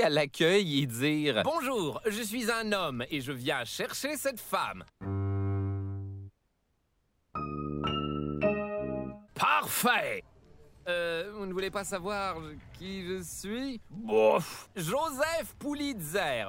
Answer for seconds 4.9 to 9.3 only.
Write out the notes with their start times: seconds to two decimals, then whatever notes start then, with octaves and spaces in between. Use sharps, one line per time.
5.00 G2
7.35 D2 D#6
7.84 E6 F7
8.42 G#3 D#5 E7
8.79 C2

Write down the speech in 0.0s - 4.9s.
à l'accueil et dire Bonjour, je suis un homme et je viens chercher cette femme.